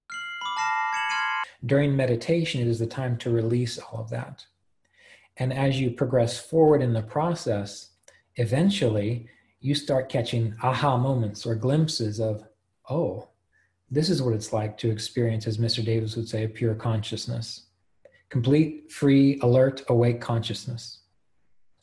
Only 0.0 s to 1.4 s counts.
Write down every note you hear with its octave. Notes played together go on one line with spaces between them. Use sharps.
F6 C7 F#7
B5 D6
A5 F6 A#6 C7 E7
G#6 C#7 E7 F#7
C6 F6 G#6 C7 D#7 F#7